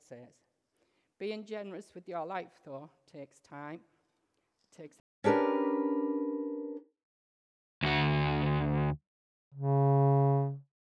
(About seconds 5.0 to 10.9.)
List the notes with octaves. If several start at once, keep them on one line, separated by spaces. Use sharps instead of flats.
C#4 D4 G4 A#4 B4
D2 F#4
C#3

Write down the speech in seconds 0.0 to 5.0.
says. Being generous with your life, though, takes time, it takes